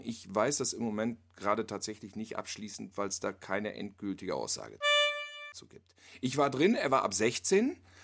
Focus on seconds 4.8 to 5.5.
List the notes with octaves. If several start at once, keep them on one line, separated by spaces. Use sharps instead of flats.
D5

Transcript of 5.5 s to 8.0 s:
zu gibt. Ich war drin, er war ab 16